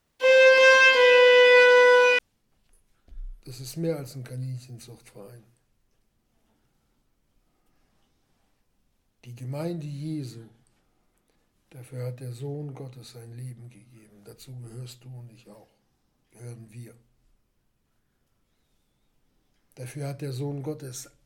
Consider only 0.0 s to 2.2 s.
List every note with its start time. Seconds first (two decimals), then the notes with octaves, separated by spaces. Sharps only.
0.22 C5
0.59 C5
0.97 B4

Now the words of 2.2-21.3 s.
Das ist mehr als ein Kaninchenzuchtverein. Die Gemeinde Jesu, dafür hat der Sohn Gottes sein Leben gegeben. Dazu gehörst du und ich auch gehören wir. Dafür hat der Sohn Gottes